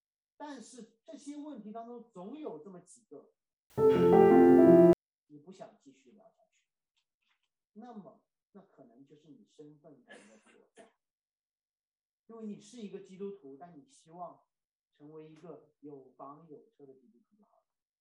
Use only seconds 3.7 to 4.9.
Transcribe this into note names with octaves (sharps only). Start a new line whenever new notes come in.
C3 A4
F3 A4
A3 G4
C4 F4
C3
E4
F3